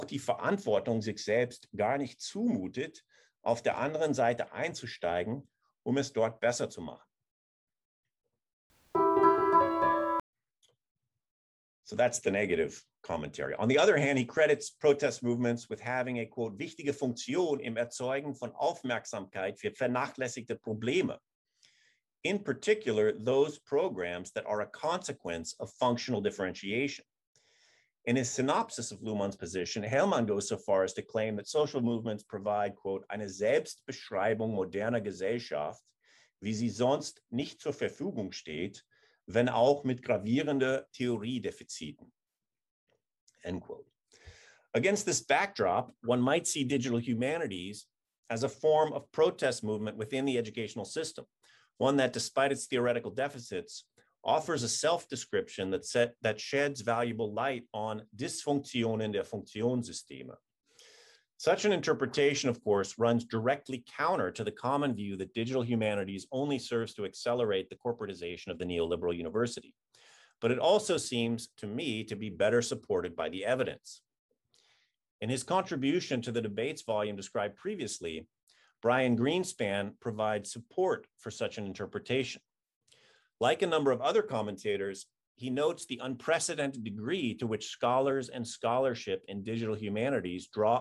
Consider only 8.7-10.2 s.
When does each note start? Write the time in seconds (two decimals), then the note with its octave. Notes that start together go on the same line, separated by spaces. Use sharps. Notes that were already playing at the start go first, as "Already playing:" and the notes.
8.95 E4 G4
9.16 G4
9.23 E4
9.38 G4
9.52 E4
9.60 C#5
9.82 C#5 D5